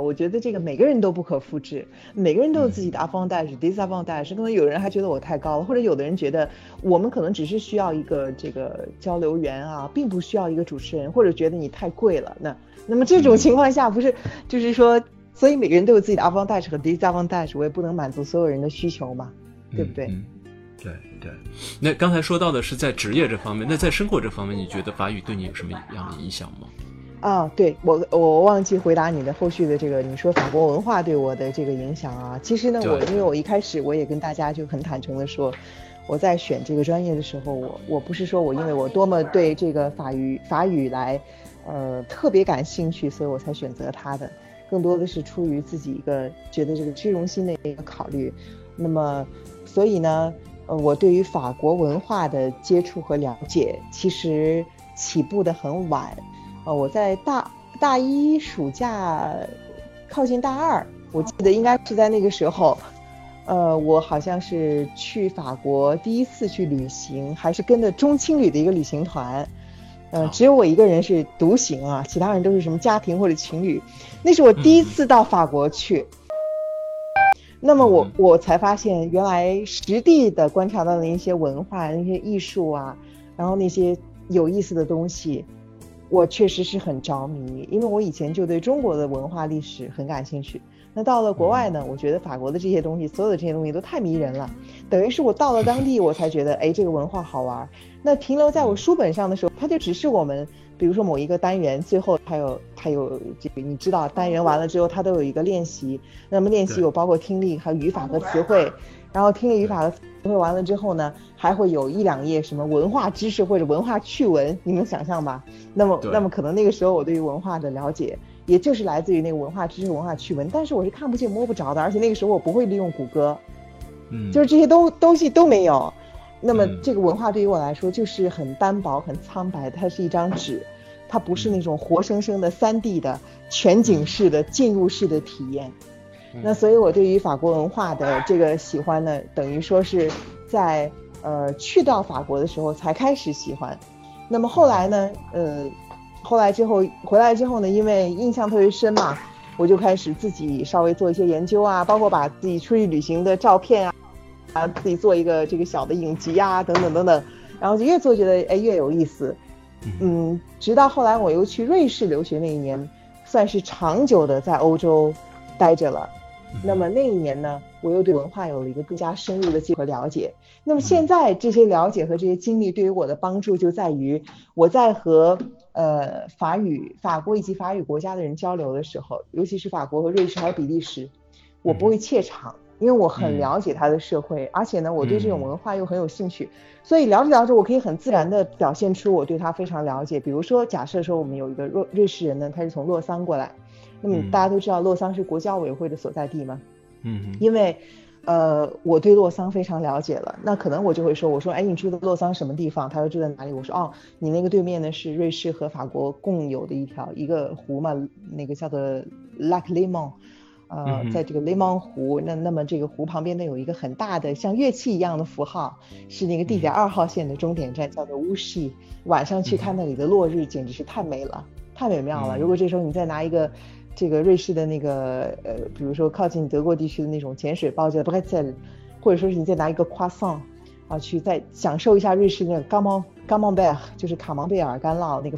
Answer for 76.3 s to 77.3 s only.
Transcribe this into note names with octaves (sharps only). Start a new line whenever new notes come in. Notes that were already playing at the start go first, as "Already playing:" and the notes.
Already playing: D#5
G5